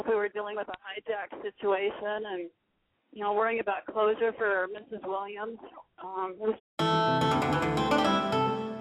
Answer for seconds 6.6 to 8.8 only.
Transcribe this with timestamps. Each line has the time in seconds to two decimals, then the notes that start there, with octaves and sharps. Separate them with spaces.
6.79 E3 A3
6.93 E3
7.07 C3
7.21 D2 A3
7.31 D2 G3
7.42 D3
7.48 D2 E3
7.62 D3 E3
7.77 A3 C4
7.90 C4 D4
7.98 G4
8.04 G3 E4
8.19 G3
8.32 C3 A4
8.46 A3